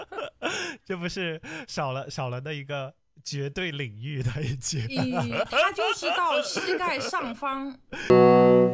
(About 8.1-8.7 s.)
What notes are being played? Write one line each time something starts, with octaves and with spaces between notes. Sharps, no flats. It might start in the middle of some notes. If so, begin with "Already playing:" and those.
Already playing: B2 F#3